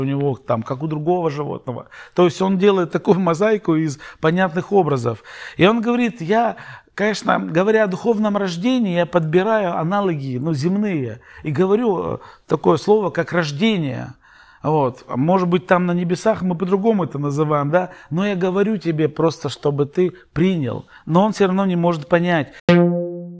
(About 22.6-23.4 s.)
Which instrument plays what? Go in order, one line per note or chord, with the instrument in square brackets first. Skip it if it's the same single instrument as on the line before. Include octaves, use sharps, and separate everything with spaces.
[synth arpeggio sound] F3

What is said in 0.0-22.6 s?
него там, как у другого животного. То есть он делает такую мозаику из понятных образов. И он говорит, я, конечно, говоря о духовном рождении, я подбираю аналоги, ну, земные, и говорю э, такое слово, как рождение– вот. Может быть, там на небесах мы по-другому это называем, да? Но я говорю тебе просто, чтобы ты принял. Но он все равно не может понять.